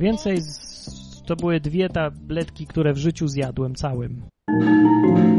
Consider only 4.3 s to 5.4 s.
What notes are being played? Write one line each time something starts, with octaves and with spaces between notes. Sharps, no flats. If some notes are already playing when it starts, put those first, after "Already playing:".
A#2 F#3 A3 D#4
D#4
E4
A2 F3 A3 C#4 F#4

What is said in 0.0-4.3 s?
więcej. Z, to były dwie tabletki, które w życiu zjadłem całym